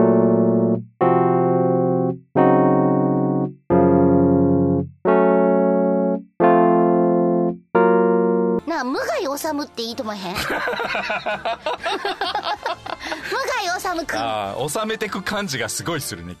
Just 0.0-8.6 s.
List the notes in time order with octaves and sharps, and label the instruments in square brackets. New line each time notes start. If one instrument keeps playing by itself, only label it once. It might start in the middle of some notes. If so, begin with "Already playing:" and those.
Already playing: [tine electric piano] A#2 F#3 A3
C3 F3 C4 F#4
C#3 F#3 C4 D#4 F#4
F#2 C#3 F3
F#3 A3 C#4
F3 A3 C4 F4
F#3 A#3 F4 A#4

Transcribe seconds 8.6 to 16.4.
なあ、無害治むっていいと思えへん？無害治くん。ああ、収めてく感じがすごいするね。